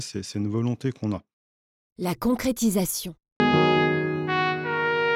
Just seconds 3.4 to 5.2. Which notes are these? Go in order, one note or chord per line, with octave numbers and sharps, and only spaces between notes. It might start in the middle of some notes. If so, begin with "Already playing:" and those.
Already playing: D#3 F#3 G#3 B3 G#4
D#3 F#3
F#4
A#4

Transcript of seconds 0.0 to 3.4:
C'est une volonté qu'on a. La concrétisation.